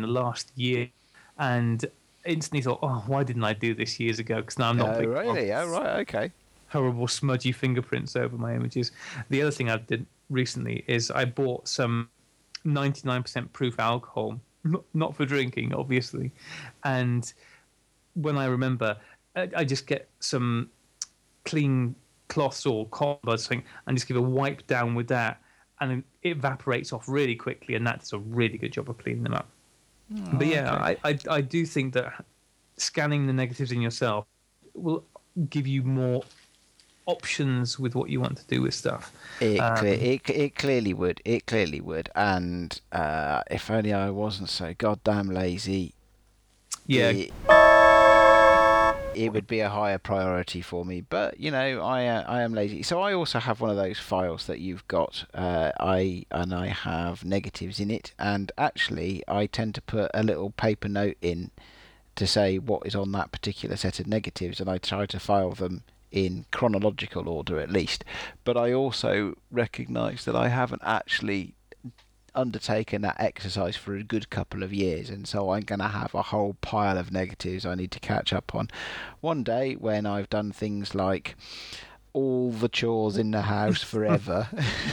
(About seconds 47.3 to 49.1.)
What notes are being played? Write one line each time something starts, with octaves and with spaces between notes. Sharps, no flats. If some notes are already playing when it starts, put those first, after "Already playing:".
E4 C#5 D#5 A5 C#6 A6